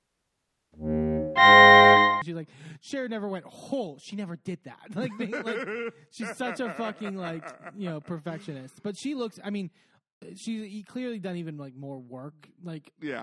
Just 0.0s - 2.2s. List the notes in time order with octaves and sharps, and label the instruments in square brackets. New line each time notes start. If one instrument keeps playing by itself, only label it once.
[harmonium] D#2
[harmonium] G#2 F5 G5 [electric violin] C6 A#6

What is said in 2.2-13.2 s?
She's like, Cher never went whole. She never did that. Like, they, like she's such a fucking like you know perfectionist. But she looks. I mean. She's clearly done even like more work like Yeah.